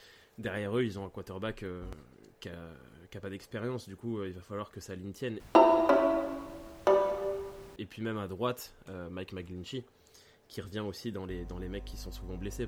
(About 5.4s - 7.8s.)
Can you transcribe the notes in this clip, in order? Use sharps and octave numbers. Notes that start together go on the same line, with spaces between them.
E4 A#5
C#4 E4
G3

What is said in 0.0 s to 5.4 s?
derrière eux, ils ont un quarterback euh, qui, a, pas d'expérience. Du coup, euh, il va falloir que sa ligne tienne.